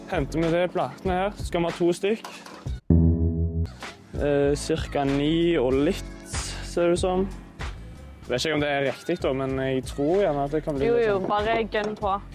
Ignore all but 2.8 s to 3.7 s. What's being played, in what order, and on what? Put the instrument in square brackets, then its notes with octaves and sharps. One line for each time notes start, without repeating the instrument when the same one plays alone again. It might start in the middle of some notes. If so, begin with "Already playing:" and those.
[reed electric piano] E2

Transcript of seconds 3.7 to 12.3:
Eh, Cirka ni og litt, ser det ut som. Jeg vet ikke om det er riktig, da, men jeg tror gjerne at det kan bli Jo, jo, sånn. bare gønn på.